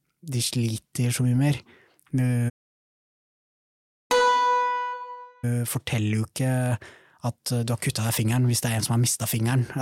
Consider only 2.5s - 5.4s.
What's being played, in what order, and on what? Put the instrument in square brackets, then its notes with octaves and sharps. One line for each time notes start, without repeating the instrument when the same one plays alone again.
[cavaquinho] B4